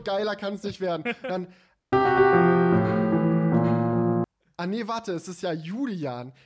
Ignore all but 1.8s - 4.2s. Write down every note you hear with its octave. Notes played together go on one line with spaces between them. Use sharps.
C3 G4
F#4
G4
F3
A2
E3
A#2
F3